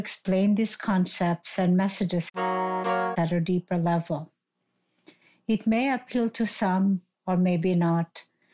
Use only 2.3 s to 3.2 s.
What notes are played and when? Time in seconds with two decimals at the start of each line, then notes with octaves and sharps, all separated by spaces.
2.36 F#3 A#3 D#4 F#4 C#5
2.84 F#3 A#3 D#4 F#4 C#5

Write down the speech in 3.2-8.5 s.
at a deeper level. It may appeal to some, or maybe not,